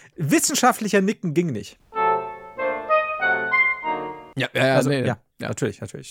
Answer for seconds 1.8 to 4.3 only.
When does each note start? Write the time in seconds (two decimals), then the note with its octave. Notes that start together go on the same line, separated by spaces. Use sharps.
1.95 C3 F#3 A3 C4 A4
2.58 A#2 A3 D4 C5
2.89 D#5
3.20 C3 F#3 A3 F#5
3.52 C6
3.84 D3 F#3 A#3 D#4 A#5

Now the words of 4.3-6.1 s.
Ja, ja, ja, also, nee, ja, ja. natürlich, natürlich.